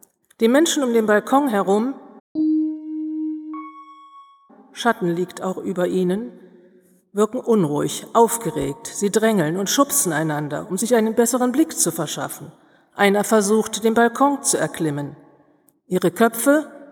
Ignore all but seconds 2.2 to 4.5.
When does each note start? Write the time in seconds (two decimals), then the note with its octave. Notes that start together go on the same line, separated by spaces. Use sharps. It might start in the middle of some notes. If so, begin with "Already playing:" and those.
2.35 D#4
3.54 C#6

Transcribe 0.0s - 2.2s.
Die Menschen um den Balkon herum,